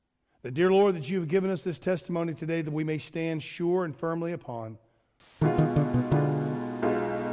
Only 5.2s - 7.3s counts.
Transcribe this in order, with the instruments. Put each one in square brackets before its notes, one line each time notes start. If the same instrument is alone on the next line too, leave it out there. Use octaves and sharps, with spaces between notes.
[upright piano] B1 B2 G#3 B3 F4 [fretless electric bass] D#3
[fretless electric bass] D#3
D3
B2
[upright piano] B1 B2 G#3 B3 F4 [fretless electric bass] D3
[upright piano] B1 B2 G#3 B3 F4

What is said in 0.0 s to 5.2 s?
The dear Lord, that you have given us this testimony today that we may stand sure and firmly upon.